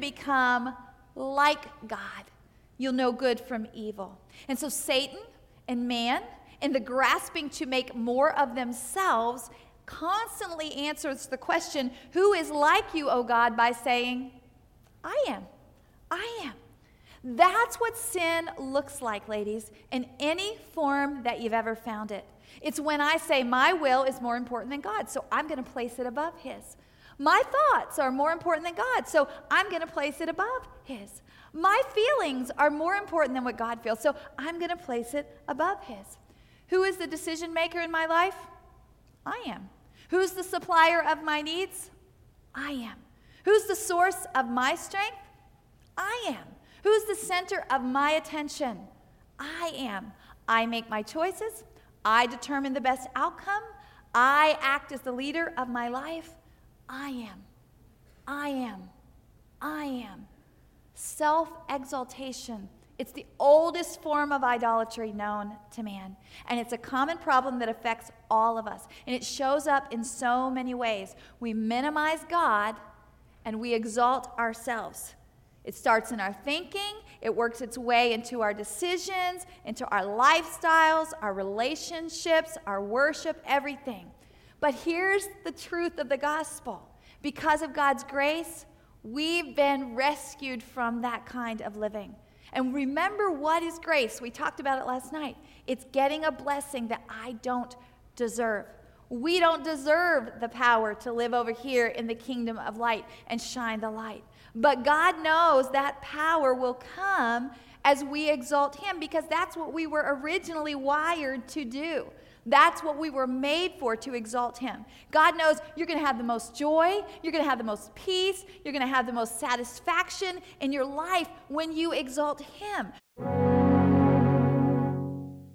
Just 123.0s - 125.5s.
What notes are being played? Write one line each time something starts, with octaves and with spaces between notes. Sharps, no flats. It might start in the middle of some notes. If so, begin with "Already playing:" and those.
F#2 C#3 F#3 B3 C#4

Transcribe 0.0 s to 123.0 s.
become like God. You'll know good from evil." And so, Satan and man and the grasping to make more of themselves constantly answers the question, Who is like you, O God, by saying, I am. I am. That's what sin looks like, ladies, in any form that you've ever found it. It's when I say, My will is more important than God, so I'm going to place it above His. My thoughts are more important than God, so I'm going to place it above His. My feelings are more important than what God feels, so I'm going to place it above His. Who is the decision maker in my life? I am. Who's the supplier of my needs? I am. Who's the source of my strength? I am. Who's the center of my attention? I am. I make my choices. I determine the best outcome. I act as the leader of my life. I am. I am. I am. Self exaltation it's the oldest form of idolatry known to man. And it's a common problem that affects all of us. And it shows up in so many ways. We minimize God and we exalt ourselves. It starts in our thinking, it works its way into our decisions, into our lifestyles, our relationships, our worship, everything. But here's the truth of the gospel because of God's grace, we've been rescued from that kind of living. And remember what is grace? We talked about it last night. It's getting a blessing that I don't deserve. We don't deserve the power to live over here in the kingdom of light and shine the light. But God knows that power will come as we exalt Him because that's what we were originally wired to do. That's what we were made for to exalt Him. God knows you're going to have the most joy, you're going to have the most peace, you're going to have the most satisfaction in your life when you exalt Him.